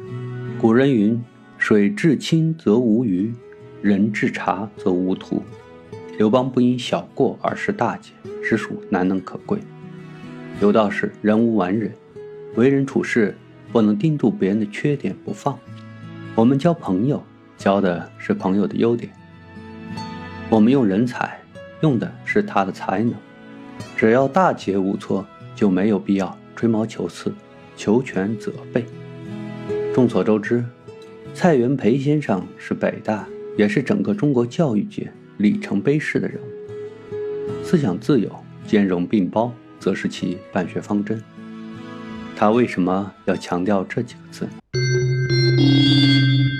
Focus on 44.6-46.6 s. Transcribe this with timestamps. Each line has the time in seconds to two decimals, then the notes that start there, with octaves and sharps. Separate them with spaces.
44.74 C3 F#4
45.02 C3
45.30 C3 F4
45.58 C#4 D#4
45.86 C3 D4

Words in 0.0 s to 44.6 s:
古人云：“水至清则无鱼，人至察则无徒。”刘邦不因小过而失大节，实属难能可贵。有道是人无完人，为人处事不能盯住别人的缺点不放。我们交朋友，交的是朋友的优点；我们用人才，用的是他的才能。只要大节无错，就没有必要吹毛求疵、求全责备。众所周知，蔡元培先生是北大，也是整个中国教育界。里程碑式的人物，思想自由、兼容并包，则是其办学方针。他为什么要强调这几个字呢？